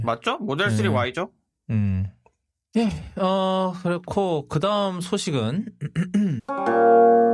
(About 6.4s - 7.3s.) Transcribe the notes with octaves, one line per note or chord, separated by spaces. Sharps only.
C#4
G3
A#2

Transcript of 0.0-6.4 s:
맞죠? 모델 3 네. Y죠? 음. 예, 어, 그렇고, 그 다음 소식은,